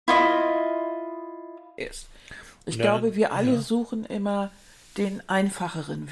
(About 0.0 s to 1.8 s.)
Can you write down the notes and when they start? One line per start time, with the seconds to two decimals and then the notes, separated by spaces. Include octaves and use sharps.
0.08 E4 F4 D#5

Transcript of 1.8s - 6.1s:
ist. Ich Ja, glaube, wir alle ja. suchen immer den einfacheren